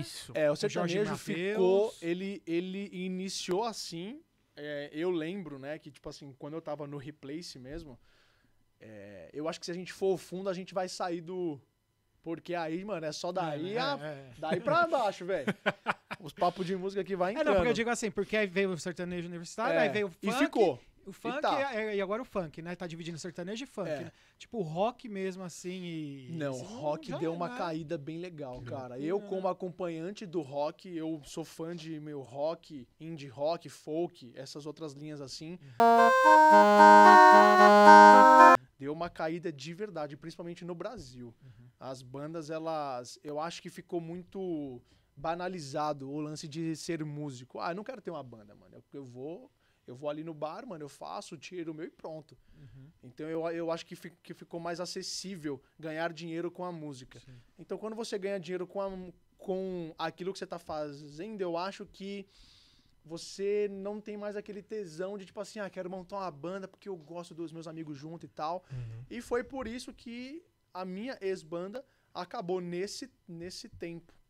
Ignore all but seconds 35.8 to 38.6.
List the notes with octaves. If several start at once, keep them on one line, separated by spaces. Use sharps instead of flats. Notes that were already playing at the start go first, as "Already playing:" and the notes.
Already playing: A#3
C5
D#4
G#3
D#4
F#4
G#3
G#3
D#4
C4
F4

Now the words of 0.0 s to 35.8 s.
Isso. É, o Jorge sertanejo Mateus. ficou. Ele, ele iniciou assim. é, eu lembro, né, que, tipo assim, quando eu tava no replace mesmo, é, eu acho que se a gente for fundo, a gente vai sair do. Porque aí, mano, é só daí, É, a- é. daí pra baixo, velho. Os papos de música que vai É, entrando. não, porque eu digo assim, porque aí veio o sertanejo universitário, É, aí veio o funk. E ficou. O funk E tá. é- é- e agora o funk, né? Tá dividindo sertanejo e funk, É. né? Tipo, o rock mesmo, assim, e... Não, isso rock já deu é, uma né? caída bem legal, cara. Eu, como acompanhante do rock, eu sou fã de meu rock, indie rock, folk, essas outras linhas assim,